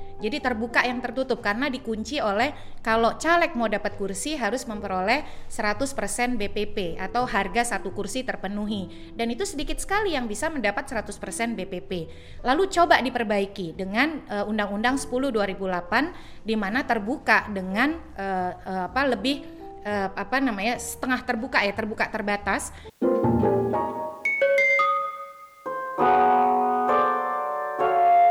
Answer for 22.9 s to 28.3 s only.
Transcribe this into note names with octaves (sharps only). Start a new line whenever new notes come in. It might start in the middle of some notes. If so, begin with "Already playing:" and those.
A#3 C4 F4 B4 C5
E1 F2 A#2 F4 A5
B3 G4 A4 B4 D5 G#5
D#5 G#5 A#5 C#6
C#7
C#5
C7
D#6
C5
F#3 B3 G#4 F#5
A4 C5 D5 D6
F#4 A4 C#5 F5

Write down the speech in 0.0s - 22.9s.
Jadi terbuka yang tertutup karena dikunci oleh kalau caleg mau dapat kursi harus memperoleh 100% BPP atau harga satu kursi terpenuhi dan itu sedikit sekali yang bisa mendapat 100% BPP. Lalu coba diperbaiki dengan uh, Undang-Undang 10 2008 di mana terbuka dengan uh, uh, apa lebih uh, apa namanya setengah terbuka ya terbuka terbatas